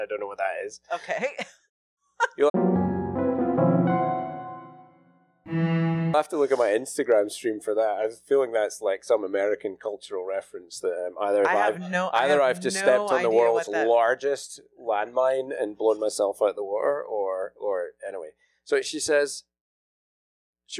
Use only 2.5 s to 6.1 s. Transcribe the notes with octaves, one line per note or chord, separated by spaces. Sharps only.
F#3 G3 A#3 B3 F4 G4
C#2 F#2 G#5
C4 E4 B4
B3 C4 F4
B2 D#3 F3 C4 C#4 E4
F#5 C6
E3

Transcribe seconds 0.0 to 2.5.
don't know what that is. Okay. You'll